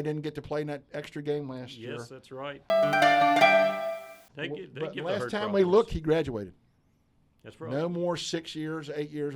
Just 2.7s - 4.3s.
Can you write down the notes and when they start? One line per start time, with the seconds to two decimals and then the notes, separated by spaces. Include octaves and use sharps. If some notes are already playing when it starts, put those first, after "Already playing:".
Already playing: G3 E5
2.83 D3
2.93 G5
3.02 D4 D5 F5
3.21 D4
3.36 F5
3.41 G3 E5 G5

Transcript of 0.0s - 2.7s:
didn't get to play in that extra game last year. Yes, that's right.